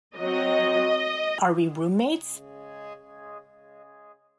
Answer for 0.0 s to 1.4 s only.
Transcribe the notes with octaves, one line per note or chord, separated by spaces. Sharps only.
F#3 C4 D#5